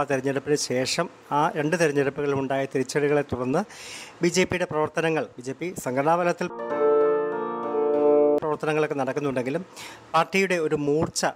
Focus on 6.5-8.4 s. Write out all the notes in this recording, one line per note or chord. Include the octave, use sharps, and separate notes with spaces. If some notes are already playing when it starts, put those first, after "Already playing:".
Already playing: F3 A#3 A#4
D5
D3 A4 C5
F3
A#3
D3
D3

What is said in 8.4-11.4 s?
പ്രവർത്തനങ്ങളൊക്കെ നടക്കുന്നുണ്ടെങ്കിലും പാർട്ടിയുടെ ഒരു മൂർച്ച